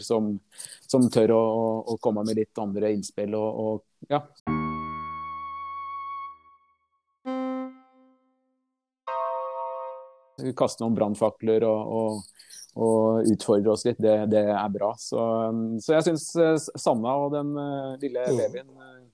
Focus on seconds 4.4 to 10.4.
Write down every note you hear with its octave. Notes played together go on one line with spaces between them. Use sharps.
D#2 C#6
C4
C5 E5 A#5 C6 C#6 D#6